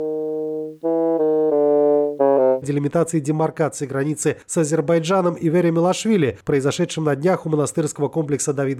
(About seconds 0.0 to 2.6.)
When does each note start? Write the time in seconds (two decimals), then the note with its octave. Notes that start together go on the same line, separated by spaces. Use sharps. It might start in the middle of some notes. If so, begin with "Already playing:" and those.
Already playing: D#3
0.84 E3
1.19 D#3
1.51 D3
2.20 C#3
2.38 C3